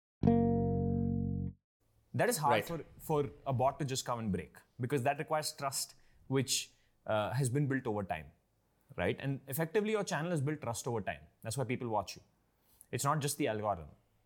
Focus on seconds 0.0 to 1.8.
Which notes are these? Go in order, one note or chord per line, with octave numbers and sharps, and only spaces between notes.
F#1 A#3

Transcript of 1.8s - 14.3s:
That is hard Right. for, for a bot to just come and break because that requires trust, which uh, has been built over time, right? And effectively, your channel has built trust over time. That's why people watch you. It's not just the algorithm,